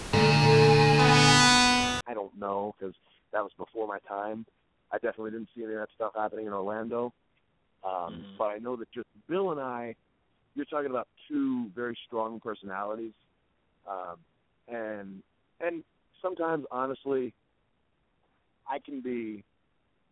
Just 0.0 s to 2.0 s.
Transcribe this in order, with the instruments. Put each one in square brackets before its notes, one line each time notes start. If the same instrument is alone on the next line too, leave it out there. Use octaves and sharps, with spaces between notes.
[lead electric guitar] A#2 [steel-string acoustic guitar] D3 A3
[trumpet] B3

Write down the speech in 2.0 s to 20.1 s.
I don't know because that was before my time. I definitely didn't see any of that stuff happening in Orlando. Um, mm-hmm. But I know that just Bill and I, you're talking about two very strong personalities, um, and and sometimes honestly, I can be,